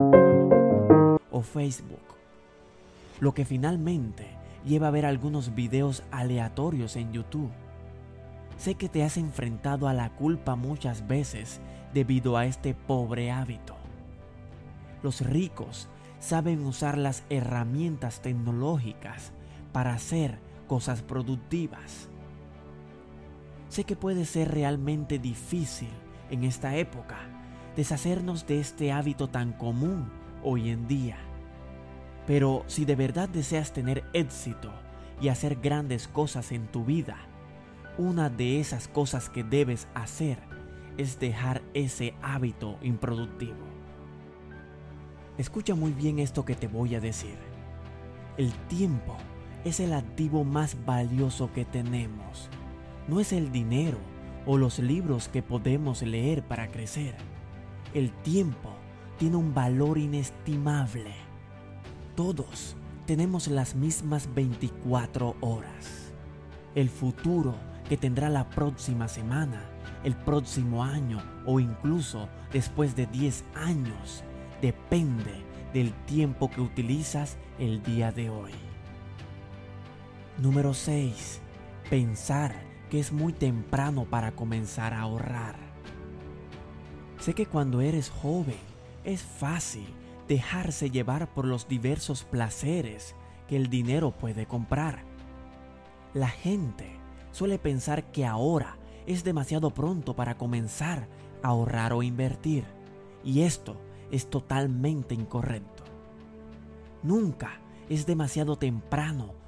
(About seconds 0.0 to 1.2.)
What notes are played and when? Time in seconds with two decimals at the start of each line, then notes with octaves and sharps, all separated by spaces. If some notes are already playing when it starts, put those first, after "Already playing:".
Already playing: C#3
0.13 F#3 C5
0.32 C#3
0.51 A#3 C5
0.70 G#2
0.90 D#3